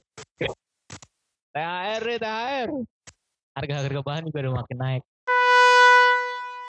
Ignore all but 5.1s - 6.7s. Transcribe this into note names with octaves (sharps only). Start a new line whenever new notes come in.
B4